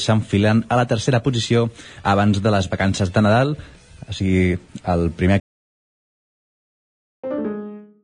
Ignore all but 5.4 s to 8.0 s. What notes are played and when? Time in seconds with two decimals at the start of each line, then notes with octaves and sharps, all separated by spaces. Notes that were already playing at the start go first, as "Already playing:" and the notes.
7.24 C4
7.30 D4
7.37 A3
7.44 G#3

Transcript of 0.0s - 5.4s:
s'enfilen a la tercera posició abans de les vacances de Nadal. O sigui, el primer